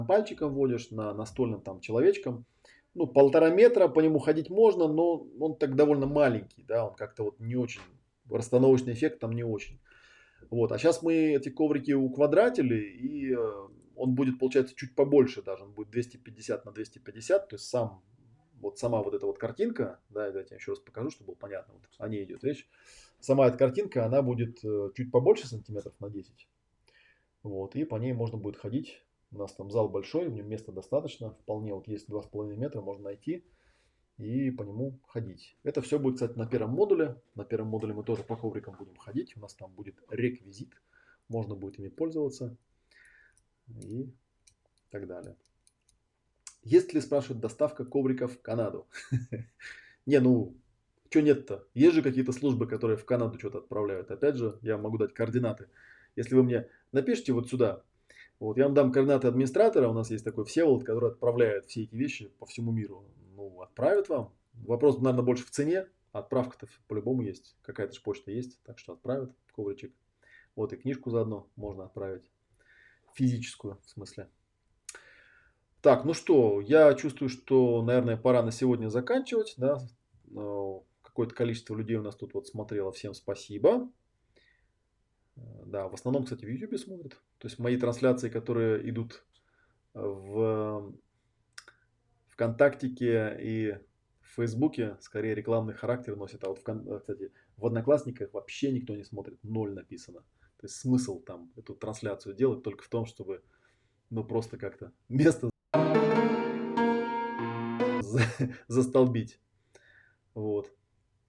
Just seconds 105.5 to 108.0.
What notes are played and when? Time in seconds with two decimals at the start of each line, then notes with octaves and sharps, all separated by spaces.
105.74 C3 D#3 E3 D#4
105.94 A3 A4
106.11 A4
106.15 A#3 A#4
106.77 A#3 A#4
107.39 A#2
107.80 B3 B4